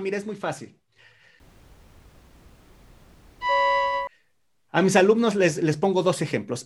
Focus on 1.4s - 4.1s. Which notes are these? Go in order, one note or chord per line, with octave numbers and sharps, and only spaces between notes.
C#5 B5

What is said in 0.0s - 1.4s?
Mira, es muy fácil.